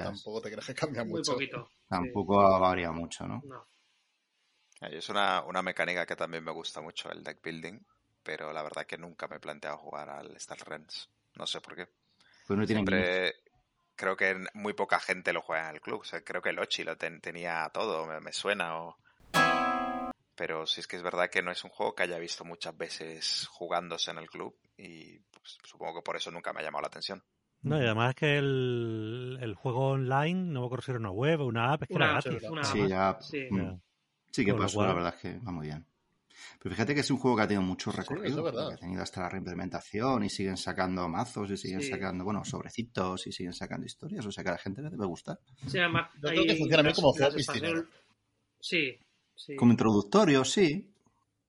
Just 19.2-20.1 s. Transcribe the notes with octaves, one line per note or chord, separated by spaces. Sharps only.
B3 C4 E4 C#5 E5 G#5